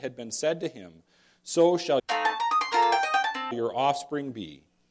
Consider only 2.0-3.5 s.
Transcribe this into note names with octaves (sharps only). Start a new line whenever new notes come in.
A3 C4 D#4 F5
A5
A#5
D#6
C6
A#3 F4 A4 A#5
A5
G5
D#5
G5
A5
C4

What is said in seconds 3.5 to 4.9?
your offspring be.